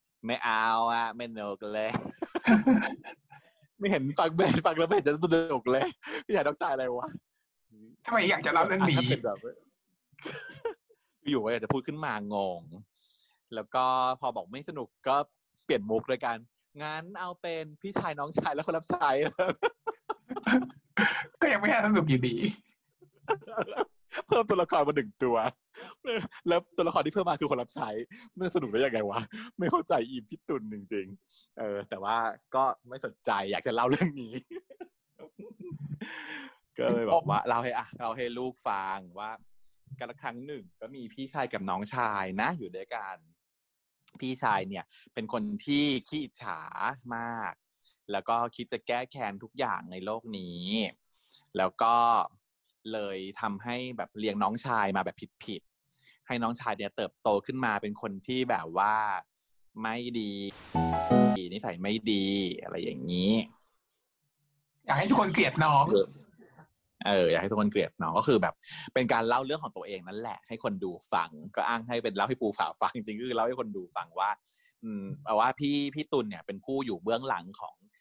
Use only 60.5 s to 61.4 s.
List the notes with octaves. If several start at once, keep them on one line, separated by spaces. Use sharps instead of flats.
E2 F#5 A5
E5 G#5
B2 G#3 B3 D#5 F#5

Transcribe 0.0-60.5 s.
ไม่เอาอะไม่เนกเลยไม่เห็นฟังเบนฟังแล้วไม่เห็นจะสนุกเลยพี่ชายน้องชายอะไรวะทำไมอยากจะเล่าเรื่องนี้ถ้าเป็นแบบอยู่ว่าอยากจะพูดขึ้นมางงแล้วก็พอบอกไม่สนุกก็เปลี่ยนมุกเลยกันงั้นเอาเป็นพี่ชายน้องชายแล้วคนรับใช้ก็ยังไม่ให้สนุกอยู่ดีเพิ่มตัวละครมาหนึ่งตัวแล้วตัวละครที่เพิ่มมาคือคนรับใช้มันสนุกได้ยังไงวะไม่เข้าใจอีมพี่ตุนจริงๆ เออ แต่ว่าก็ไม่สนใจอยากจะเล่าเรื่องนี้ก็เลยบอกว่า เราให้อะเราให้ลูกฟังว่ากันละครั้งหนึ่ง ก็มีพี่ชายกับน้องชายนะ อยู่ด้วยกันพี่ชายเนี่ยเป็นคนที่ขี้อิจฉามากแล้วก็คิดจะแก้แค้นทุกอย่างในโลกนี้แล้วก็เลยทำให้แบบเลี้ยงน้องชายมาแบบผิดๆให้น้องชายเนี่ยเติบโตขึ้นมาเป็นคนที่แบบว่าไม่ดี